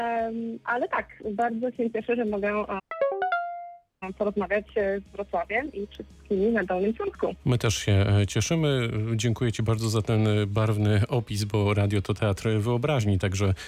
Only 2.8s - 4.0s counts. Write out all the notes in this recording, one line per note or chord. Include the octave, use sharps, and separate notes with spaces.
E5
C#5
G4
F#5
F5